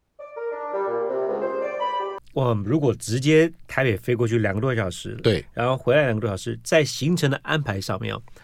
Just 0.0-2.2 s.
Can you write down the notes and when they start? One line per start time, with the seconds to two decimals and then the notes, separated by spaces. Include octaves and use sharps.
0.19 D5
0.37 A#4
0.51 D4
0.73 G3
0.87 A#2
1.08 C3
1.29 C#2
1.42 C5
1.62 D5
1.80 B5
2.00 G4